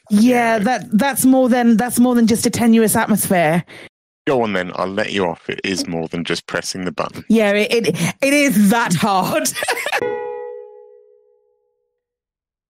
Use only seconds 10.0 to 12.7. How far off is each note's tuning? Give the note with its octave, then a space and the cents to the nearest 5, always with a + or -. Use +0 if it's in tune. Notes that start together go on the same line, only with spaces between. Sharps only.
G#4 +25 B4 -25